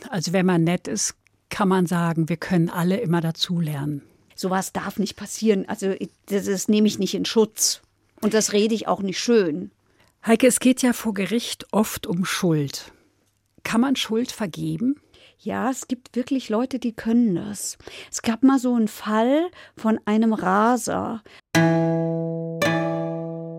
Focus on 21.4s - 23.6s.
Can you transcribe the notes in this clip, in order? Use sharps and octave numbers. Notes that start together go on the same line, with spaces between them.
E3
E3 D5